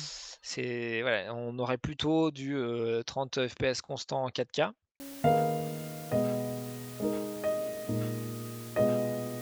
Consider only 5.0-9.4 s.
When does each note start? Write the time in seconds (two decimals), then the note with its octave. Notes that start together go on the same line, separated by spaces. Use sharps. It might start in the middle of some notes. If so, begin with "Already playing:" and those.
Already playing: C#4
5.24 D#3 A#3 D#4 G#4 B4 F5
6.11 B2 G#3 B3 D#5
7.00 G#3 D#4 A#4
7.44 D#5
7.88 A#2 G#3 D#4
8.76 B2 G#3 B3 F4 D#5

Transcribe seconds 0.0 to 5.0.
C'est voilà, on aurait plutôt du euh, 30 FPS constant en 4K.